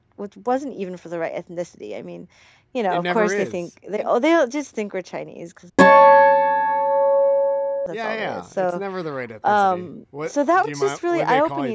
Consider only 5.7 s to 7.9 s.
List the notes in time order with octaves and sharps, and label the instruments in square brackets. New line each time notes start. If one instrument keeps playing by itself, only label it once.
[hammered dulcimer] C#5 A5 C#6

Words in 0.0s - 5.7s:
which wasn't even for the right ethnicity. I mean, you know, It of course they think they oh they just think we're Chinese because